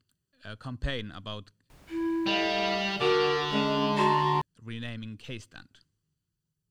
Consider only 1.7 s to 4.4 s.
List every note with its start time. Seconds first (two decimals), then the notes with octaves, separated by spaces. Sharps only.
1.89 E4
2.26 A2 G3 D#5 F5
3.01 D3 F#4 A#4 D6
3.51 G#3 C#4 D4
3.98 F#4 A5 A#5 C6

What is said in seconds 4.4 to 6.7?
renaming K-Stand.